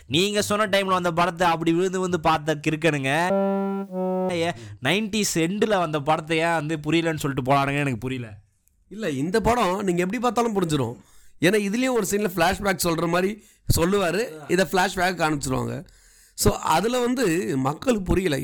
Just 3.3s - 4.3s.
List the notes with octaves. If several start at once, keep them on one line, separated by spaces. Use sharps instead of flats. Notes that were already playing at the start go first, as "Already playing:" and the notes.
Already playing: G3
F#3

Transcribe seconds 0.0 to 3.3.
நீங்கள் சொன்ன டைமில் வந்த படத்தை அப்படி விழுந்து வந்து பார்த்த கிறுக்கனுங்க